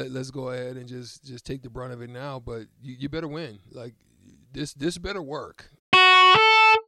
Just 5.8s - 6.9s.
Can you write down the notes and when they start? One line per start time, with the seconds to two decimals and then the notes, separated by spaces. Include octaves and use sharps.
5.94 F#4
6.36 A4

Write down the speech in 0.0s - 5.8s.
let, us go ahead and just just take the brunt of it now. But you, you better win. Like this this better work.